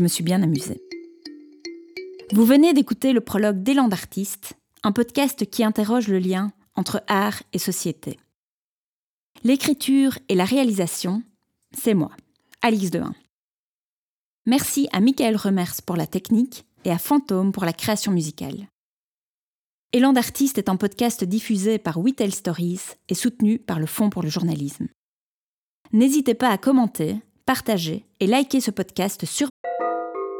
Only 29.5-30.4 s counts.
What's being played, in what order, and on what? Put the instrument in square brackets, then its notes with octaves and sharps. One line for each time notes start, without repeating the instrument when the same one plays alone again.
[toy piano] B4 C5 F5
E4 F4 A4 B4 F5
G4 A4